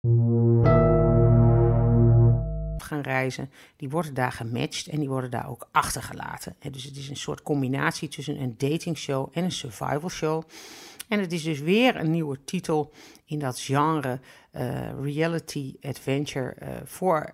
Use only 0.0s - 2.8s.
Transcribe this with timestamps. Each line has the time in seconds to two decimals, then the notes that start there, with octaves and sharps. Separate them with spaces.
0.04 A#2
0.63 G#1 D#3 E5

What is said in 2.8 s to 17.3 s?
gaan reizen. Die worden daar gematcht en die worden daar ook achtergelaten. dus het is een soort combinatie tussen een datingshow en een survival show. En het is dus weer een nieuwe titel in dat genre uh, reality adventure uh, voor